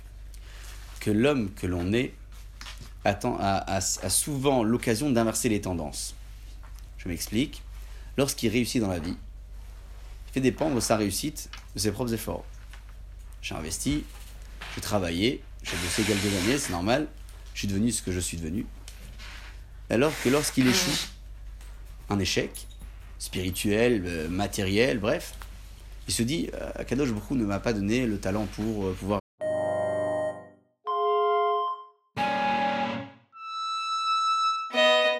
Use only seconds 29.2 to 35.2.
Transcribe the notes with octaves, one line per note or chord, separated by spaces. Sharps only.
G2 B2 F3 D#5
G#4 F5 C6
A#2 G3 C#4 G#5
E6
B3 D#5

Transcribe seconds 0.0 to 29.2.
que l'homme que l'on est a, souvent l'occasion d'inverser les tendances. Je m'explique. Lorsqu'il réussit dans la vie, il fait dépendre sa réussite de ses propres efforts. J'ai investi, j'ai travaillé, j'ai bossé quelques années, c'est normal, je suis devenu ce que je suis devenu. Alors que lorsqu'il échoue, un échec, spirituel, euh, matériel, bref, il se dit euh, Akadosh beaucoup ne m'a pas donné le talent pour euh, pouvoir